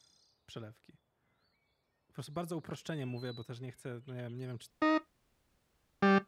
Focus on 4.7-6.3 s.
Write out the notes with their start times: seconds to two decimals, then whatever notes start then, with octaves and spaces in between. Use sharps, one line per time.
4.82 D#4
6.02 G3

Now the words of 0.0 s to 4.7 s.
przelewki. Po prostu bardzo uproszczenie mówię, bo też nie chcę, no nie, wiem, nie wiem, czy